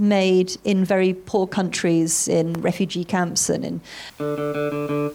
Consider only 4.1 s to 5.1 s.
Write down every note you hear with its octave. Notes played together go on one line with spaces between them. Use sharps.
D3
D3
D3
D3
D3